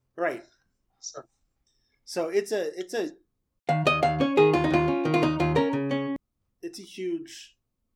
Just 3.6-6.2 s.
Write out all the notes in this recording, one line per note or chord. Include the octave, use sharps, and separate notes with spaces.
D#3 F5
D#2 D#5
D#2 F5
C#4 C#5
D#3 G#4
D#2 F4
D#4
D#2 F4
C#4
D#3
F4
D#2 D#4
D#2 F4
C#4 A#4
C#3
C#4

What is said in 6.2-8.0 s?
it's a huge